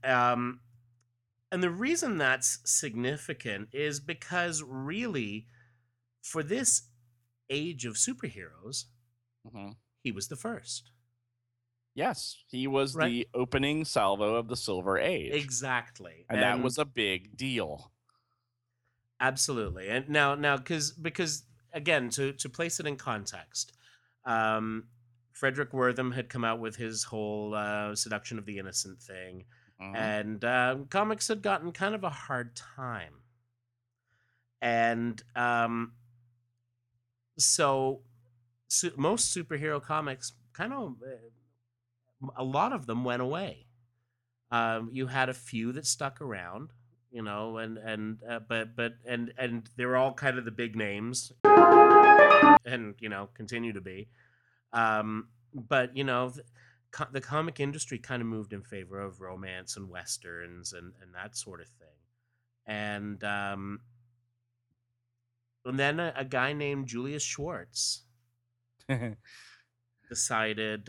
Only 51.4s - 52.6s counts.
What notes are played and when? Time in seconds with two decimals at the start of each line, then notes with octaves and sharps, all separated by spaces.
51.45 G#4
51.57 F4
51.72 G#4
51.90 G#4
52.03 G#5
52.19 D5
52.30 D#6
52.42 D4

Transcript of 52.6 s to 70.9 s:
and you know continue to be. Um, but you know th- co- the comic industry kind of moved in favor of romance and westerns and and that sort of thing. And um and then a, a guy named Julius Schwartz decided